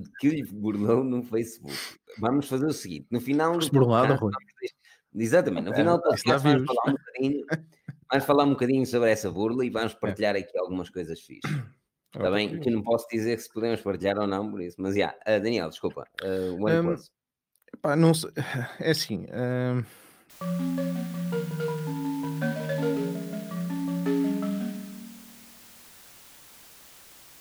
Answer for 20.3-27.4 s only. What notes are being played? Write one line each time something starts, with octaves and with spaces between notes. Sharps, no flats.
F3
C4
F3 C#5
A#3
F3
D#3 A#4
D#3
A#4
D#3
C#4
C#4
D#3
A#3 C#5
D#3 D#5
C#5
C#4 A#4
F3 G#4
G#3
G#3
F3
C#4
F3
C#4 G#4
G3
G3
A#3